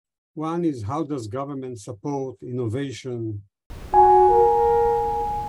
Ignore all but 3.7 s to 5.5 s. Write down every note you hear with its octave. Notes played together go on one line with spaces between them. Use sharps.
F#4 G#5
A#4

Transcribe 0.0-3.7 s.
One is how does government support innovation